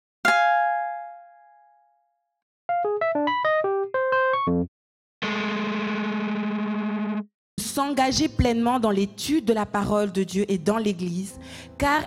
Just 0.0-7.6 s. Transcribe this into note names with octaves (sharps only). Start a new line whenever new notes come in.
F5 G#5
F5
G#4
E5
D4
B5
D#5
G4
C5
C5
C#6
F2
G#3 A3